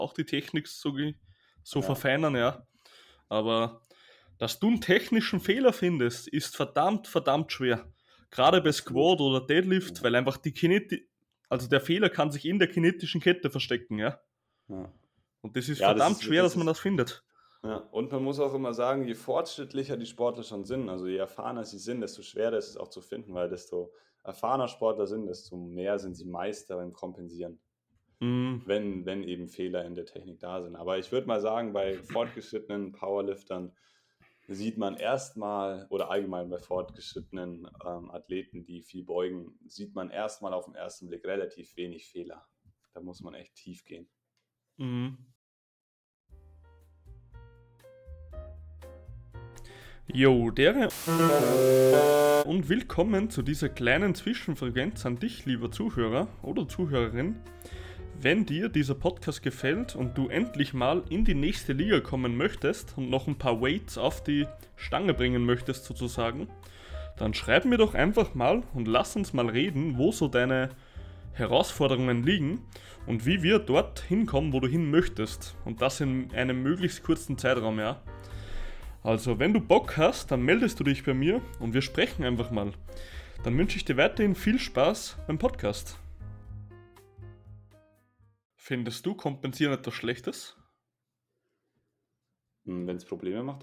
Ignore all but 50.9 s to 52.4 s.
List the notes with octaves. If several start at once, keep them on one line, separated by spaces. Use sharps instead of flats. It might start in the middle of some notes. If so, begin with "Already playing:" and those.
E3
E3
D3
B2
C3
D3